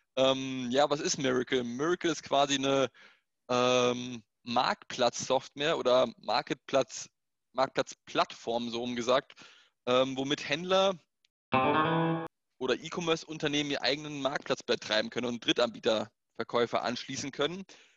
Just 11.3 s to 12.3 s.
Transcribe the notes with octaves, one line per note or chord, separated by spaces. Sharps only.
C3
D3
D#3
E3